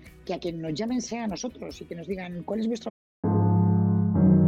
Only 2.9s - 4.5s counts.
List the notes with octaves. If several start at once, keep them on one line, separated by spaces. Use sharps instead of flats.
G#2 F3 G#3
F#2 D#3 F#3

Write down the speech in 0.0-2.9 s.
que a quien nos llamen sea a nosotros y que nos digan cuál es vuestra